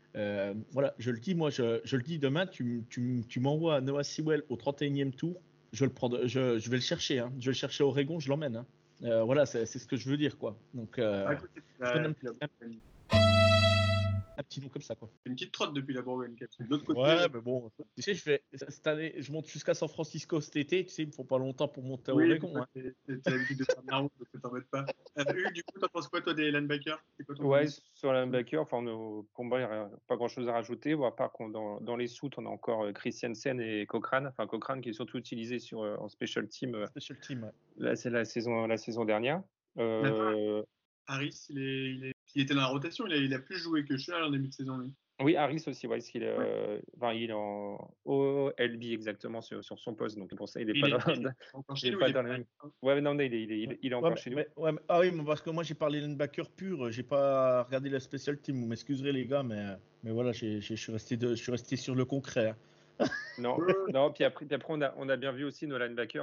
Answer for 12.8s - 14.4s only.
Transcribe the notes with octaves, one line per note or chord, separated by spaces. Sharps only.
G2 A3 E5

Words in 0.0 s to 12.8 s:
euh, voilà, je le dis, moi, je, je le dis demain, tu, tu, tu m'envoies Noah Sewell au 31e tour, je, le prends, je, je vais le chercher, hein. je vais le chercher à Oregon, je l'emmène. hein. Euh, voilà, c'est c'est ce que je veux dire, quoi. Donc, euh, À côté, je donne un, Bourgogne.